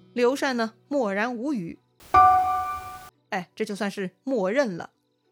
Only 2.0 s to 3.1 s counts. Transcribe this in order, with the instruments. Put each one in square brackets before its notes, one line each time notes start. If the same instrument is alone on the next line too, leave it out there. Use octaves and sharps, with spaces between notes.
[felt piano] F#5 D6